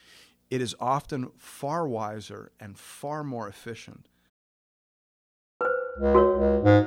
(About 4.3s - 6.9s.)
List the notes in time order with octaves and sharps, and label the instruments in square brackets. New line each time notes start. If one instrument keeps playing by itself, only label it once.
[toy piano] B4 C5
[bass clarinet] C#2
[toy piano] F#4 A#4 C#5
[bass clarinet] C#2
G#2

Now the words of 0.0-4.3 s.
it is often far wiser and far more efficient